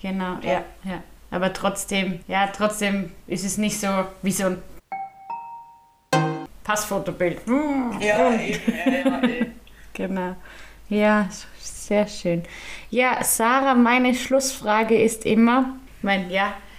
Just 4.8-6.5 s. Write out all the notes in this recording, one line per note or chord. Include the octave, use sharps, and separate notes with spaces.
G5
A#5
D#3 C#4 E4 C5 C7